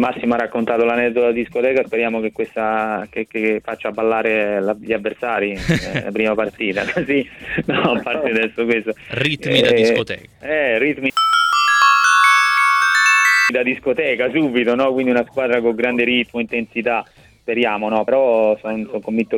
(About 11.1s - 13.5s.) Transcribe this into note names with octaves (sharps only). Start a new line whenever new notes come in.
E6
F6
D6
G#6
C#6
F#6
C#7
C#7
G6
A6
E7
B6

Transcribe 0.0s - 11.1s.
Massimo ha raccontato l'aneddoto della discoteca, speriamo che, questa, che, che faccia ballare la, gli avversari nella prima partita. Così, no, a parte adesso questo. Ritmi eh, da discoteca. Eh, ritmi